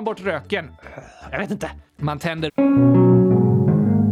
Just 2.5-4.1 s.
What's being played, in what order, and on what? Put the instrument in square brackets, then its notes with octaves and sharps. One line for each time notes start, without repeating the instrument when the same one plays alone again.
[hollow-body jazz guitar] C#4
[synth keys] B2
[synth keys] B2 [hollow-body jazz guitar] F#3
[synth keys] A#2
[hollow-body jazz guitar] G#2 [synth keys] B2
[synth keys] C#3
[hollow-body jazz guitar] G#2 [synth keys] D#3
[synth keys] A#3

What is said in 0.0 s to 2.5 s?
bort röken? Jag vet inte. Man tänder